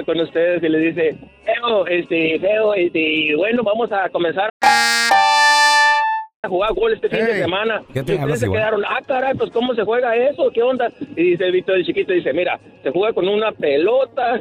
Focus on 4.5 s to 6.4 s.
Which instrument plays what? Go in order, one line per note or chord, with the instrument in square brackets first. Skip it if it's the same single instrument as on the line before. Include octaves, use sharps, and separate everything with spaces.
[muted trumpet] A#3 [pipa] G5 G#5
[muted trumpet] D5 [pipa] G5 [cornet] A5